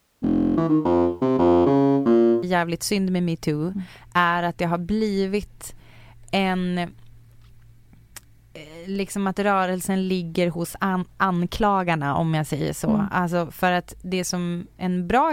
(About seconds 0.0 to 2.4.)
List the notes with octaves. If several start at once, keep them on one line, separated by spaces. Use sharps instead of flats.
F1
E3
D#3
F2
C3
F2
C#3
A#2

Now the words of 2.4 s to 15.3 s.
jävligt synd med metoo Mm. är att det har blivit en liksom att rörelsen ligger hos an- anklagarna om jag säger så. Mm. Alltså för att det som en bra